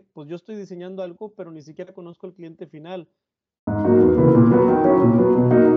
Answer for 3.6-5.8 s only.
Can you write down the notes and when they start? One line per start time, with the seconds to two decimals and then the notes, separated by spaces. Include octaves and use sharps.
3.67 G#2
3.84 F#3 A#3 D#4 F#4
4.00 E2
4.17 C#3 E3 A#3 E4
4.35 A#2
4.51 F#3 B3 F#4
4.68 D#3
4.84 F#3 C#4 E4
5.02 A#2
5.18 F#3 B3
5.35 B2
5.51 A#3 D#4 F#4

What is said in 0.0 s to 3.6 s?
pues yo estoy diseñando algo, pero ni siquiera conozco el cliente final?